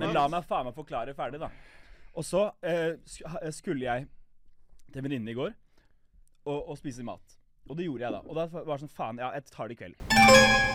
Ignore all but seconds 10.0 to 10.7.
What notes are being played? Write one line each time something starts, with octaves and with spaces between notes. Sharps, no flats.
A5
G5
D6
C5
G#5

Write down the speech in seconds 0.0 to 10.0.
Men la meg faen meg forklare ferdig, da. Og så eh, skulle jeg til venninnen i går og, og spise mat. Og det gjorde jeg da. Og da var det sånn faen, ja, jeg tar det i kveld.